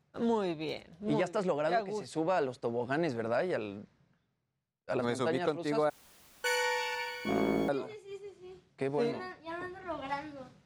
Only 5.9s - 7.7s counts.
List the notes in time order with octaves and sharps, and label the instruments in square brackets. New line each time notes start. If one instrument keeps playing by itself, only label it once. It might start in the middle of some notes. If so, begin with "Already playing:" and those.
[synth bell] B4 [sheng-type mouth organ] A5 A#5 C#6 [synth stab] F#6 C#7 D7
[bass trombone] A1 [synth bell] G#3 F#4 F5 [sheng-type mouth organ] C#6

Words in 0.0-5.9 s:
Muy bien. Y ya estás logrando que se suba a los toboganes, ¿verdad? Y al, a las Me subí contigo rusas.